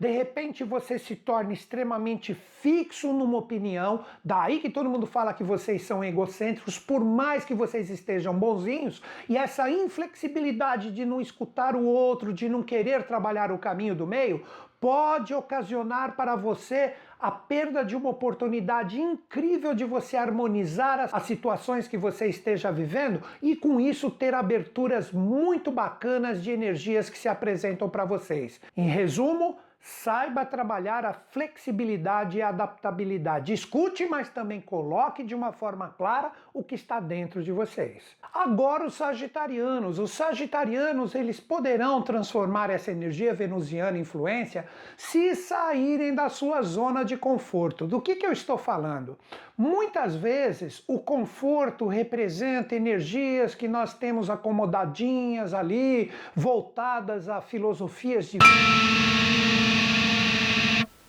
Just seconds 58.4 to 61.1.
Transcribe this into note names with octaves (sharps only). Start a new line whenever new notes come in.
A3 A#3 E6 D7